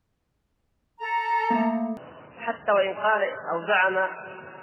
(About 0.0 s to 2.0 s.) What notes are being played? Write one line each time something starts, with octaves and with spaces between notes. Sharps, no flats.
A4 A#5
A3 A#3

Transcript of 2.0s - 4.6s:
حتى وإن قال أو زعم